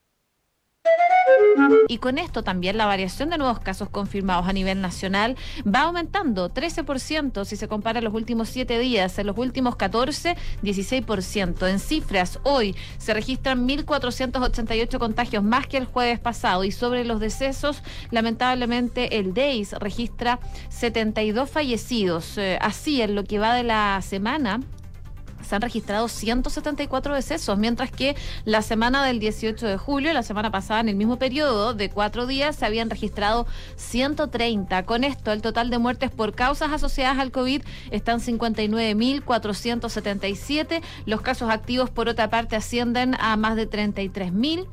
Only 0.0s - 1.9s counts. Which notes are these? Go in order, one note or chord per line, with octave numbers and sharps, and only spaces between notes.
E5
F5
F#5
C5
G#4
C#4
A4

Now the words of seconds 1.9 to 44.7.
Y con esto también la variación de nuevos casos confirmados a nivel nacional va aumentando 13% si se compara los últimos 7 días. En los últimos 14, 16%. En cifras, hoy se registran 1.488 contagios más que el jueves pasado. Y sobre los decesos, lamentablemente el DEIS registra 72 dos fallecidos. Eh, así, en lo que va de la semana, se han registrado 174 decesos, mientras que la semana del 18 de julio, la semana pasada, en el mismo periodo de cuatro días, se habían registrado 130. Con esto, el total de muertes por causas asociadas al COVID están 59.477. Los casos activos, por otra parte, ascienden a más de 33.000.